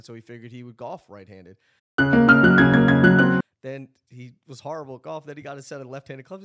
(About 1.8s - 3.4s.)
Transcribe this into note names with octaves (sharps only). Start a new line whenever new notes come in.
C#3 F#6
A#3
C#3 F6
F#3 F#6
C#3 G#6
A#3 G#6
C#3 G#6
F#3 F#6
C4 F#6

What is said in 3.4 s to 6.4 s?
Then he was horrible at golf. Then he got a set of left handed clubs.